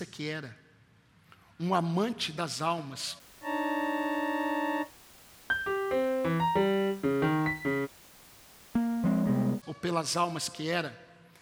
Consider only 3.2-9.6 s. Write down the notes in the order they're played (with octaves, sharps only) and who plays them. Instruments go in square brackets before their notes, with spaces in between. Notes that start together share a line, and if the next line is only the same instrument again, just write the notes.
[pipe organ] D4 D#4 C#5 A5 A#5
[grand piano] G6
G4
C4
E3
A#5
G3
C#3
D#3
B6
C#3
[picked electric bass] A#3
F3 G#3 C4
C3 G3 G#3 B3